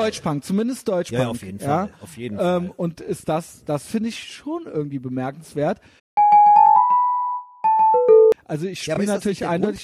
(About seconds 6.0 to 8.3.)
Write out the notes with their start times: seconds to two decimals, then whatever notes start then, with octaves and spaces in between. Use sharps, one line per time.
6.17 G#5
6.32 G#5
6.46 G#5
6.56 A5
6.66 A5
6.76 B5
6.90 B5
7.64 A5
7.79 A5
7.94 B4
8.08 A4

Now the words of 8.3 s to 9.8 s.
Also ich Ja, spiele das natürlich eindeutig.